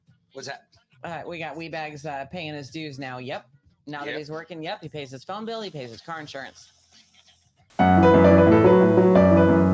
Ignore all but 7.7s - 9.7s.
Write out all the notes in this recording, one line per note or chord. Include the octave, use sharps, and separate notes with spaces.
F#2 F#5
E3
B4
F#2
D5
E3
B4
A2 A4
F#3 B4
A2
F#3
F#2 D5
E3
B4
F#2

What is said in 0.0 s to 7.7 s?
What's that? Uh, we got Weebags uh, paying his dues now. Yep. Now that he's working, yep, he pays his phone bill, he pays his car insurance.